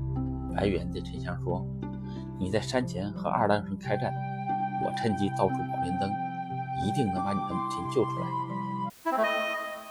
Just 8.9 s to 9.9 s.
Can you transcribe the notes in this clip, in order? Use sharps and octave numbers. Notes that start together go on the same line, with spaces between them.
E4
C4
A3
D#5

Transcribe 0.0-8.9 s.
白猿对沉香说：“你在山前和二郎神开战。”我趁机造出宝莲灯，一定能把你的母亲救出来。